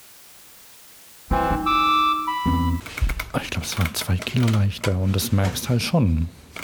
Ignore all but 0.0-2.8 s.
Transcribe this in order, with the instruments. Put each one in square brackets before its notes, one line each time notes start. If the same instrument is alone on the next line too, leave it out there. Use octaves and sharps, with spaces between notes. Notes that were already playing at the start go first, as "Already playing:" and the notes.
[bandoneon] E3 C4 [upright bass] E4
[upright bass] D#4
[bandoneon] D6 E6
B5
[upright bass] E2 C4